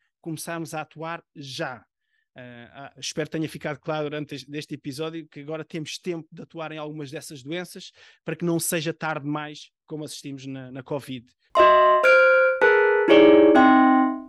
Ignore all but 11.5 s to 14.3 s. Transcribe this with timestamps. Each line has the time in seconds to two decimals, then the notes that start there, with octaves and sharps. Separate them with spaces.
11.55 F#4 D#5 E5 C6
12.03 C5 F6 G#6 D7
12.61 G#4 A#4 B4 A5 F#6 B6
13.08 D#4 E4 G4 G#4 C#5 D5
13.55 C4 D#4 E5 G5 C6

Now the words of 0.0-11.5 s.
começarmos a atuar já. Uh, espero que tenha ficado claro durante este episódio que agora temos tempo de atuar em algumas dessas doenças para que não seja tarde demais, como assistimos na, na Covid.